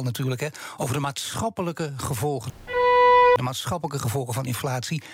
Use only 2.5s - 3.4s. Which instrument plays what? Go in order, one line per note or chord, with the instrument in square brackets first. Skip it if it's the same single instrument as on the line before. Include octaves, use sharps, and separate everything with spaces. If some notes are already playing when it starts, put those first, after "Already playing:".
[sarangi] B4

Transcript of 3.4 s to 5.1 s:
De maatschappelijke gevolgen van inflatie.